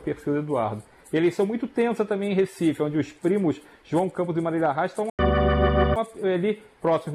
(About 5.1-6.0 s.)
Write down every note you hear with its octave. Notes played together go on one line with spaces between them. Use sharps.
D2 G3 B3 F#4 D5